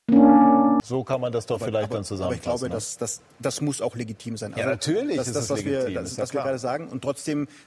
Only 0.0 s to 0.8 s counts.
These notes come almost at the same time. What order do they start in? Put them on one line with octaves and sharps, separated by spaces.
A#3 C#4 D4